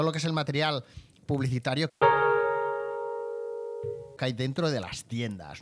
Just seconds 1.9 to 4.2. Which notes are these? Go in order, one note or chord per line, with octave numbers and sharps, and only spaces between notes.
G#4 A#4 C#5 A#5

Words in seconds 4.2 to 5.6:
que hay dentro de las tiendas,